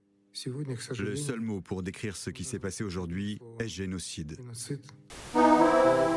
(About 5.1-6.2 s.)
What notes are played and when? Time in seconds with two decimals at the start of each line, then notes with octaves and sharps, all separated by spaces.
5.35 E3 B3 D#4
5.60 E3 C4 E4
5.84 C3